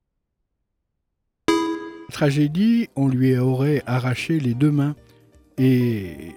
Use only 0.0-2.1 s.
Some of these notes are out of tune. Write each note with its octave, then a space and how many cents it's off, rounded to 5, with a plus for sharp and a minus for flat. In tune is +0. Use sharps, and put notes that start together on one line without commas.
E4 +0 G#4 +0 D#6 +0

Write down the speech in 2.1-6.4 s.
tragédie, on lui aurait arraché les deux mains et